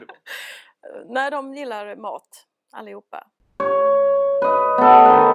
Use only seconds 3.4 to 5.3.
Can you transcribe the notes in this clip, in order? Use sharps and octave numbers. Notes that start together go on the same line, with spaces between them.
C#5
B4 D#5
B3 A4
D#3 B4